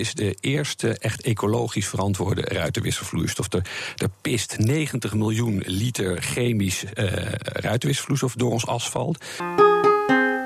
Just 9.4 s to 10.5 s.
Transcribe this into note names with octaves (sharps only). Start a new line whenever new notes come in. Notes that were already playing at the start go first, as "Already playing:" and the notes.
Already playing: F3
G#4
G#4
C4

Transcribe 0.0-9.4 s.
is de eerste echt ecologisch verantwoorde ruitenwisselvloeistof. Er, er pist 90 miljoen liter chemisch eh ruitenwisselvloeistof door ons asfalt.